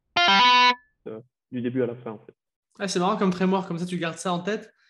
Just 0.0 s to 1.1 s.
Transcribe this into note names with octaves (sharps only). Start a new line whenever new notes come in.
F4
G3
B3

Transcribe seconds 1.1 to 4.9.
euh, du début à la fin en fait. Ah, c'est marrant comme framework, comme ça tu gardes ça en tête